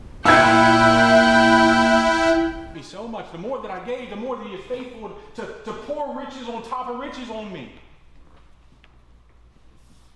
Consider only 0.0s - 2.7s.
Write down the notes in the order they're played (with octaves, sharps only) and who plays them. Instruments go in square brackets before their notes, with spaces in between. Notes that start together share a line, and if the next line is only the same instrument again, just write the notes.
[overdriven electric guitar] A#2 [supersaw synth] E4 [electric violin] G5 F#6 [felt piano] E6 G#6